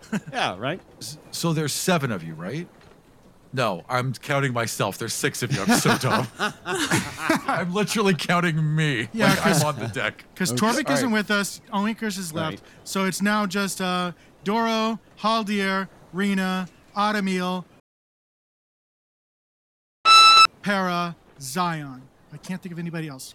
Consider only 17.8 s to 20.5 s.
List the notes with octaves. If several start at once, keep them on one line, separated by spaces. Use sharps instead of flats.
E6